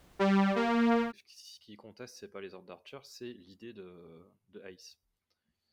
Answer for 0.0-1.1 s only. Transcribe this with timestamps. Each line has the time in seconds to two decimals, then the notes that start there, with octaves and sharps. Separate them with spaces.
0.19 G3
0.56 A#3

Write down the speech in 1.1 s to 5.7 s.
ce qu'il conteste, c'est pas les ordres d'Archer, c'est l'idée de, de Ace.